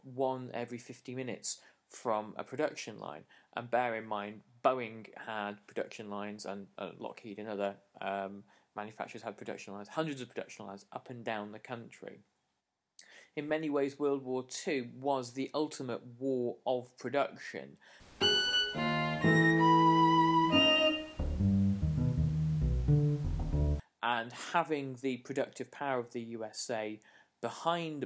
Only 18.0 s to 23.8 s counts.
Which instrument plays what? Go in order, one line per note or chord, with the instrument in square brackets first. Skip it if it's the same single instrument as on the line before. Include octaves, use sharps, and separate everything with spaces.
[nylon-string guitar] G#4 [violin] F#6
[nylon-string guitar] D#2 [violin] F4
[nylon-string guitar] E3 A3 [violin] A#6
[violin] B5
[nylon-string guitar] C#4 D#4 F4 [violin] D#5 F7
[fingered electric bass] D1
G2
D#2
B2
D#2
B1
D3
E1
D#1
D2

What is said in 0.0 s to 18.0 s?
one every 50 minutes from a production line. And bear in mind, Boeing had production lines, and uh, Lockheed and other um, manufacturers had production lines, hundreds of production lines up and down the country. In many ways, World War II was the ultimate war of production,